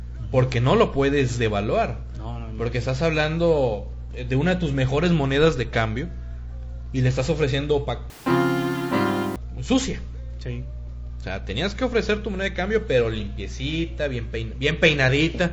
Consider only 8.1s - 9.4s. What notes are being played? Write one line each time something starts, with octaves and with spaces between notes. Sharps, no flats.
C#3 F3 C4 F4
G#2 G3 C4 F4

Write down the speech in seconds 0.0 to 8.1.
porque no lo puedes devaluar. No, no, no. Porque estás hablando de una de tus mejores monedas de cambio y le estás ofreciendo